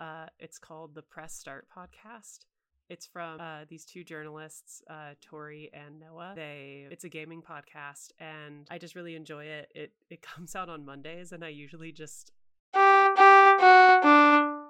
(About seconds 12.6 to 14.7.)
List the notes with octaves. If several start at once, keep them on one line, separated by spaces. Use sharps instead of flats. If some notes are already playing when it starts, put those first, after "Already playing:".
G4
G4
F#4
D4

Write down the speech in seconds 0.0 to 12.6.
Uh, it's called the Press Start podcast. It's from uh, these two journalists, uh, Tori and Noah. They it's a gaming podcast, and I just really enjoy it. It it comes out on Mondays, and I usually just